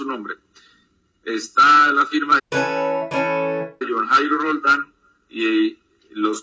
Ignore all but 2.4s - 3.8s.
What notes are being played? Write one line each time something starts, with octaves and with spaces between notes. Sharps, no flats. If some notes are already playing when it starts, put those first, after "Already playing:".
E3 A3 C#4 B4
E3 A3 C#4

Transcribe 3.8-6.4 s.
de John Jairo Roldán y los